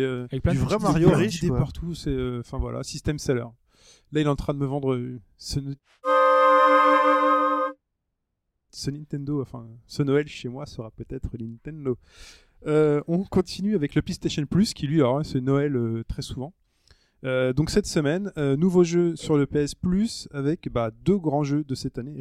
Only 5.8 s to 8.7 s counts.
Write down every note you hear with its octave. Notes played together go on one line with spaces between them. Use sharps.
D4 C5 C6 D#6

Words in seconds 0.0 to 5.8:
euh, Avec plein du vrai Mario riche, partout. C'est euh, enfin voilà, system seller. Là, il est en train de me vendre euh, ce,